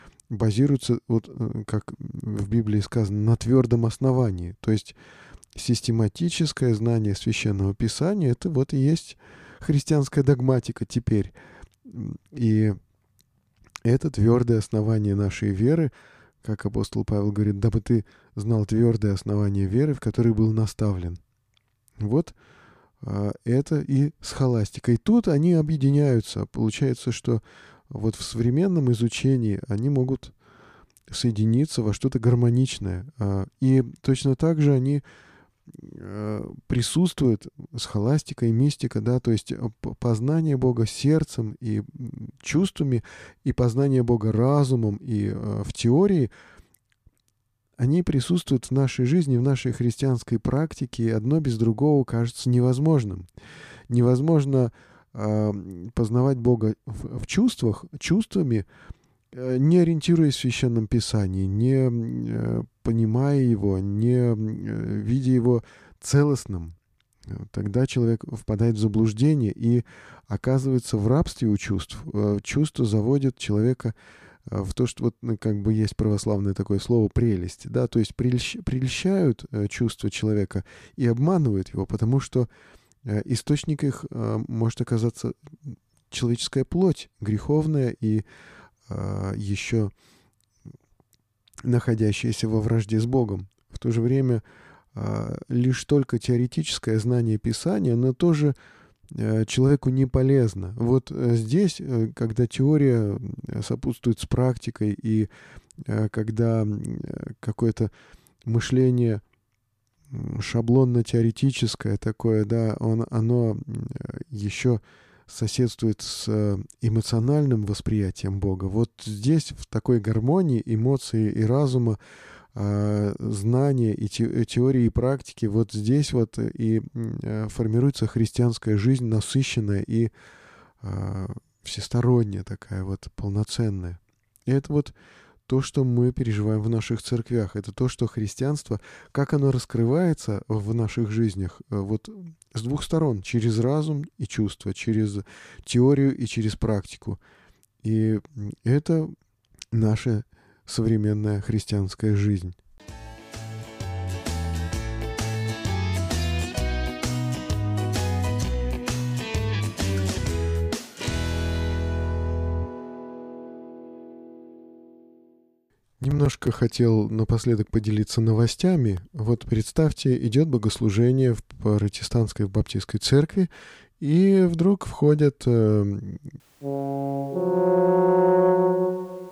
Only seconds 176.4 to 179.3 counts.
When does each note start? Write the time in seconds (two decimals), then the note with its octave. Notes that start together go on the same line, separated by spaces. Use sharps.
176.63 C#3
177.34 F3 F#3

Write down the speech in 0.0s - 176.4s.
базируется, вот как в Библии сказано, на твердом основании. То есть систематическое знание священного писания, это вот и есть христианская догматика теперь. И это твердое основание нашей веры, как апостол Павел говорит, дабы ты знал твердое основание веры, в которой был наставлен. Вот а, это и схоластика. И тут они объединяются. Получается, что вот в современном изучении они могут соединиться во что-то гармоничное. А, и точно так же они присутствует схоластика и мистика, да, то есть э, познание Бога сердцем и чувствами, и познание Бога разумом и э, в теории, они присутствуют в нашей жизни, в нашей христианской практике, и одно без другого кажется невозможным. Невозможно э, познавать Бога в, в чувствах, чувствами, э, не ориентируясь в Священном Писании, не э, понимая его, не э, видя его целостным. Тогда человек впадает в заблуждение и оказывается в рабстве у чувств. Э, чувство заводит человека Э, в то, что вот ну, как бы есть православное такое слово прелесть, да, то есть прельщ, прельщают чувства человека и обманывают его, потому что источник их может оказаться человеческая плоть, греховная и еще находящаяся во вражде с Богом. В то же время лишь только теоретическое знание Писания, но тоже Э, человеку не полезно. Вот э, здесь, э, когда теория сопутствует с практикой и когда какое-то мышление шаблонно-теоретическое такое, да, он, оно еще соседствует с эмоциональным восприятием Бога. Вот здесь, в такой гармонии эмоции и разума, а, знания и теории и практики, вот здесь вот и э, формируется христианская жизнь насыщенная и всесторонняя такая вот полноценная. И это вот то, что мы переживаем в наших церквях. Это то, что христианство, как оно раскрывается в наших жизнях, э, вот с двух сторон, через разум и чувство, через теорию и через практику. И это наше современная христианская жизнь. Немножко хотел напоследок поделиться новостями. Вот представьте, идет богослужение в протестантской, в баптистской церкви, и вдруг входят э,